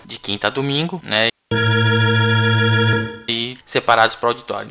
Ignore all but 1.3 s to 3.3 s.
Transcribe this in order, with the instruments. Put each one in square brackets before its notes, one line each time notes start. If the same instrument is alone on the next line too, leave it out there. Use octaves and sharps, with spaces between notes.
[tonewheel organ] A2 A#4 G#6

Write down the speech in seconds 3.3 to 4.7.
E separados para auditório.